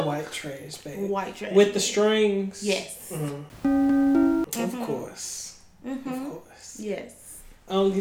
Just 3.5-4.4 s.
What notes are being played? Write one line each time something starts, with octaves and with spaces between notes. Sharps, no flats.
C#4
C#4
E4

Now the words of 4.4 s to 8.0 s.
Mhm. Of course. hmm Of course. Yes. Only